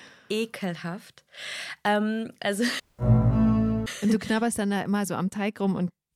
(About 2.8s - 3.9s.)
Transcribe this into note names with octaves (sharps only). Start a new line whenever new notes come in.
A1 B2
A3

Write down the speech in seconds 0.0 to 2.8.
ekelhaft. Ähm, also